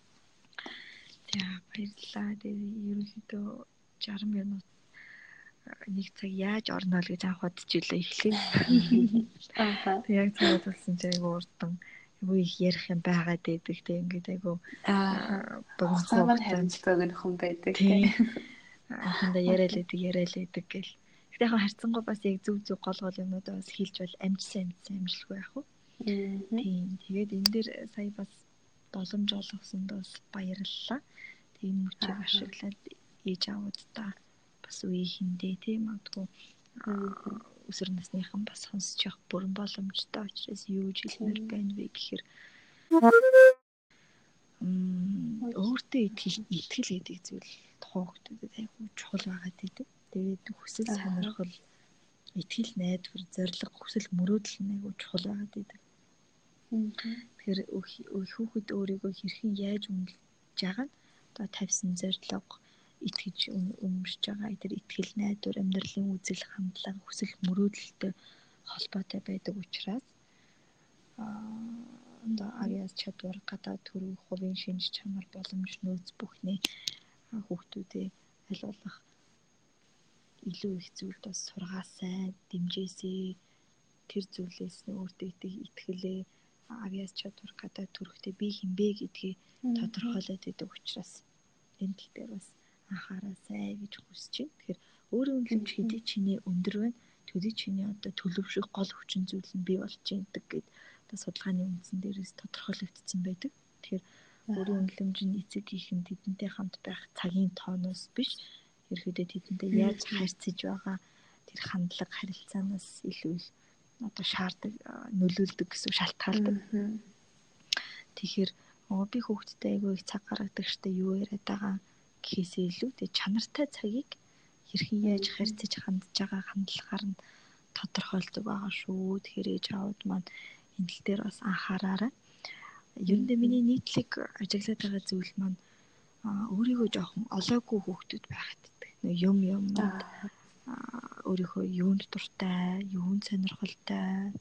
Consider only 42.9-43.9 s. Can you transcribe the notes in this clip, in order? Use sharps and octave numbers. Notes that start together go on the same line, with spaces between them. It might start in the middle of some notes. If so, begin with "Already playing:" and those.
E4
A#3
A#4
C5
C5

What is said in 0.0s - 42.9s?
За баярлалаа. Тэгээд ерөнхийдөө 60 минут нэг цаг яаж орно л гэж анх бодож илээ эхлэв. Аа. Яг цагаад болсон чинь айгу урдан айгу их ярих юм байгаад байдаг тэг ингээд айгу аа богино харимж богино хүн байдаг тэг. Ханда яриад байдаг яриад байдаг гэл. Гэтэ яг харцсангуу бас яг зүг зүг гол гол юмнуудаа бас хэлж бол амжсан амжсан амжилгүй яах вэ? Тийм. Тэгээд энэ дээр сая бас боломж олгосонд бас баярлалаа. Тэг энэ мөчийг ашиглаад ээж аавуудаа бас үеийнхэндээ тийм магадгүй өсвөр насныхан бас сонсож явах бүрэн боломжтой учраас юу гэж хэлмээр байна вэ гэхээр